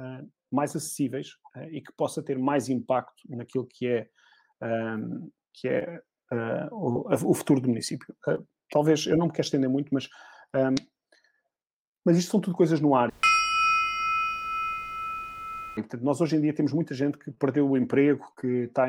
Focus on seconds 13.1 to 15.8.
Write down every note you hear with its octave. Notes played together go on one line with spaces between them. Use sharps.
E6 C7 D#7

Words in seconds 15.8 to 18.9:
E, portanto, nós hoje em dia temos muita gente que perdeu o emprego, que está